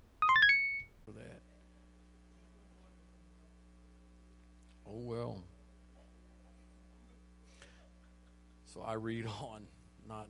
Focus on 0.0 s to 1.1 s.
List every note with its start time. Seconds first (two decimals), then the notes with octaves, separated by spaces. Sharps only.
0.22 D#6
0.29 C6
0.36 A6
0.42 G#6
0.49 C#7